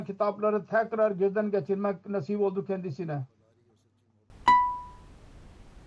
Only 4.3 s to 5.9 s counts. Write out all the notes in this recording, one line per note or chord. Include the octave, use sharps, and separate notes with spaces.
B5